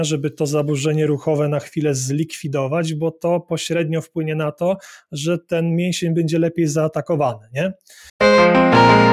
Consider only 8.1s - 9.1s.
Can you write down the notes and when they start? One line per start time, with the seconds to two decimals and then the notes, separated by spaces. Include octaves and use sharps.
8.21 G#3 C5
8.38 F3
8.55 C4
8.72 A#2 A#4
8.89 G#3